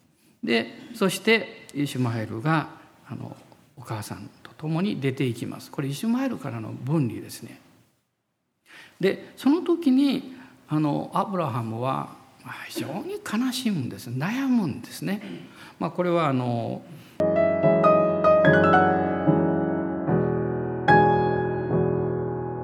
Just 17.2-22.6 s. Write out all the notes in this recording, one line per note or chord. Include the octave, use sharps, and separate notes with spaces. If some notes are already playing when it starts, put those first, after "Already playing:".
Already playing: F#2 E3 G#3 D#5
E5
F#2 E3 G#3 E5
D#5 D#6
D#5 D#6
F#2 E3 G#3 G#6
F#6
E6
F#5 F#6
F#2 E3 G#3
E2 B2 G#3
E2 B2 G#3 G#5 G#6
E2 B2 G#3